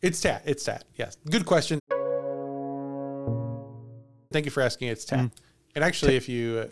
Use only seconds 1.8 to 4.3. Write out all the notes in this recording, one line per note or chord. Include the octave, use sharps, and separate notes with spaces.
C#3 B4 C#5
A#2